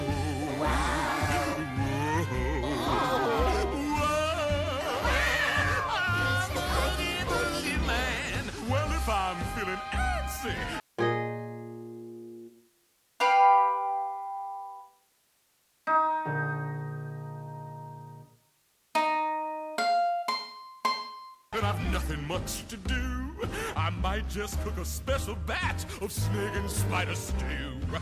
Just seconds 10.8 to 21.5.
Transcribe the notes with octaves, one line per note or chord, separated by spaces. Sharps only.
A#2 G#4 D#5
G4 B4 F5
D#4 E6 C7 E7
A#1 D3
D#4
F5
C6
C6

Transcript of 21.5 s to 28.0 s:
when I've nothing much to do, I might just cook a special batch of snake and spider stew.